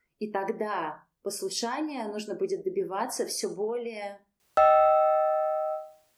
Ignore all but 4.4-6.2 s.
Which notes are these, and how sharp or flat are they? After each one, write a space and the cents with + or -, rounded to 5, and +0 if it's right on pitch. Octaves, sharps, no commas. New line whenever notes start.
D#5 +0 G5 -25 E6 +0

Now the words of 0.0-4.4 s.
И тогда послушание нужно будет добиваться все более